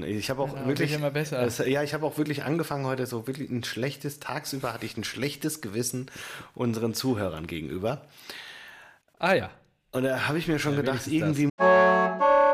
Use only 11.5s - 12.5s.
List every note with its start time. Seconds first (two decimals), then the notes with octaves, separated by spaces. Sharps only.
11.60 F#3 A3 C#5 G#5
12.20 D4 C#5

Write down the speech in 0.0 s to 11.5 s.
Ich habe auch ja, wirklich immer besser. Das, ja, ich habe auch wirklich angefangen heute so wirklich ein schlechtes tagsüber hatte ich ein schlechtes Gewissen unseren Zuhörern gegenüber. Ah ja. Und da habe ich mir schon ja, gedacht, irgendwie das.